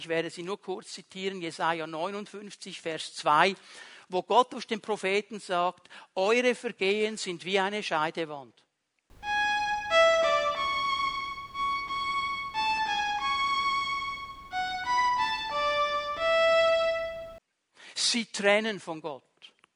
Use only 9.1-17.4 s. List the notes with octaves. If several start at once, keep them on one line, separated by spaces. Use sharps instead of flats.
G#5
E5
D5
C#6
C#6
C#6
A5
G#5
C#6
F#5
B5
A5
D5
E5